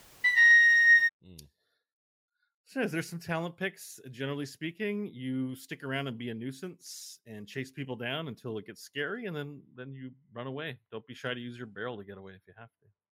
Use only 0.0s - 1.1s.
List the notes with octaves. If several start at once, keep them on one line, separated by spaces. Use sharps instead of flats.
B6
A#6